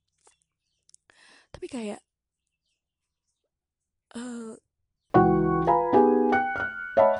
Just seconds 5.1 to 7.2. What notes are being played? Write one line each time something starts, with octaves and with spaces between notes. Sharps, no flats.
C#2 E3 F#4 F#5 G5 C#6
F4 B4 F5 G#5 A#5 B5
B3 D#4 G4 G#4 G#5
G5 F#6 C#7
F6 F#6
C#5 D#5 E5 F#5 A5 B5